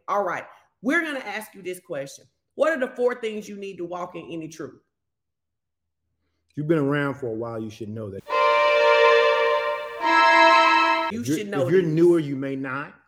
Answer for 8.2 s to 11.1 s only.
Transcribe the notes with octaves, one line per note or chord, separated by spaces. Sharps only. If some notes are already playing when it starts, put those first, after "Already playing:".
A#4 C5 D5
E4 A#5 C6 E6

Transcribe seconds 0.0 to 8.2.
All right, we're going to ask you this question What are the four things you need to walk in any truth? You've been around for a while, you should know that.